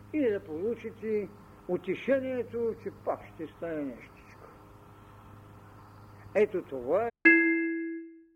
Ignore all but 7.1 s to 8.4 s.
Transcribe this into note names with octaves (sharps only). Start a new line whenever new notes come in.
E4 G#6 C7 E7